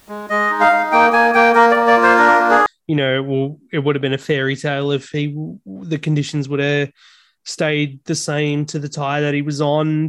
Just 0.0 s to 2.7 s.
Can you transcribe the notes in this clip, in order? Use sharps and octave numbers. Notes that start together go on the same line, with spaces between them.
G#3
G#3 D#5
D#4
F5
D#4
A#3 G5
A#3 G#5
A#3 G5
A#3 A#4
A#3 D5
D5
F4
C5
D4 A#4
A#3
G#4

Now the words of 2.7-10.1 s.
you know, well, it would have been a fairy tale if he the conditions would have stayed the same to the tire that he was on.